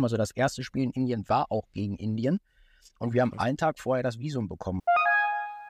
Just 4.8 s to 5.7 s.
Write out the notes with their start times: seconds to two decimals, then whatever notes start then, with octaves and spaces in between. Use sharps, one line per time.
4.87 F5
4.96 D#6
5.06 G#5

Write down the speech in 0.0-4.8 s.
Also das erste Spiel in Indien war auch gegen Indien. Und wir haben einen Tag vorher das Visum bekommen.